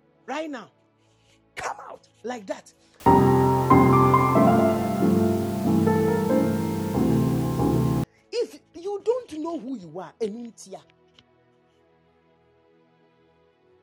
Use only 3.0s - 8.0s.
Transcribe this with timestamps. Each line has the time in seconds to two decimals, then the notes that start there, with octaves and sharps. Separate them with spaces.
3.06 F2 C3 G3 A#5
3.70 F2 C3 G3 C6
3.93 D6
4.14 C6
4.35 G2 F3 A3 E5
4.47 F5
4.59 E5
5.00 G2 F3 A3
5.65 G2 E3 A3
5.87 A4
6.08 A#4
6.29 G2 E3 A3 C5
6.94 D2 C3 E3 A3
7.59 D2 C3 E3 A3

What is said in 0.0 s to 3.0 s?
right now. Come out like that.